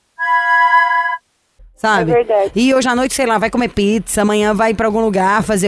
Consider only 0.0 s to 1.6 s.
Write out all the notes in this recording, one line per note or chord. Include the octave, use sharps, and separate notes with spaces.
F5 B5 G#6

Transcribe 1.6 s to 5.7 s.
Sabe? É verdade. E hoje à noite, sei lá, vai comer pizza, amanhã vai pra algum lugar fazer